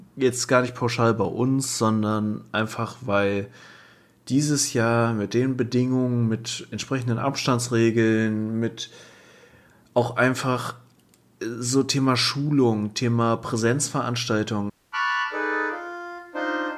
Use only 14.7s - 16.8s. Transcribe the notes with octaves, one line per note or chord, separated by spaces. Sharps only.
A5 B5 C#6 D6 F6 F#6
D#4 G#4 A4 B4 D5
F4
D4 D#4 F4 C5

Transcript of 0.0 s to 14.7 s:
jetzt gar nicht pauschal bei uns, sondern einfach, weil dieses Jahr mit den Bedingungen, mit entsprechenden Abstandsregeln, mit auch einfach so Thema Schulung, Thema Präsenzveranstaltungen